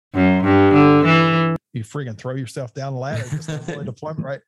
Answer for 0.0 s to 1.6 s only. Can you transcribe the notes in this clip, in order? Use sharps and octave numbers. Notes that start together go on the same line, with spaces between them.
F#2
G2
D3
E3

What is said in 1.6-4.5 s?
you freaking throw yourself down the ladder. Just deployment, right?